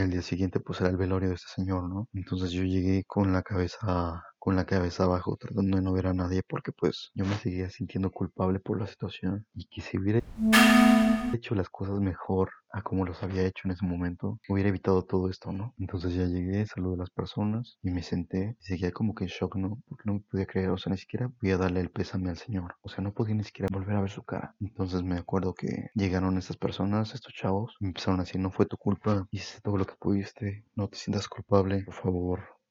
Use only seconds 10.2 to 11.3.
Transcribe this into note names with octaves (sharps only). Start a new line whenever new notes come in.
A3
B3